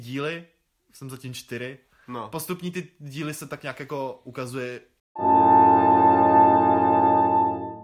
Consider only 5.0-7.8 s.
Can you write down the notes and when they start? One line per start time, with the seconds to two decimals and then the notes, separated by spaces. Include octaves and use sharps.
5.18 F#2 A2 D#4 F4 G#5 A5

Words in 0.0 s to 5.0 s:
díly, jsem zatím čtyři, No. Postupní ty díly se tak nějak jako ukazuje,